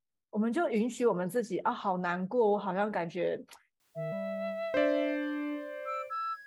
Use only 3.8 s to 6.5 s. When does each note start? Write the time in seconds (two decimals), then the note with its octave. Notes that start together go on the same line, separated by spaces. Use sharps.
3.95 D#3 E5
4.12 G3
4.74 D4 C5 D5
5.86 E6 D7
6.10 E6 G#6